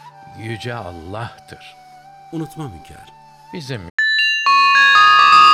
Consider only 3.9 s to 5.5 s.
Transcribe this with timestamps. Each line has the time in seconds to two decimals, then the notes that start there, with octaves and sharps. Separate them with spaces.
3.99 A6
4.19 F7
4.46 C#6
4.75 G#6
4.95 D#6
5.19 D6
5.32 D#6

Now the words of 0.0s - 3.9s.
Yüce Allah'tır. Unutmam hünkârım. Bizim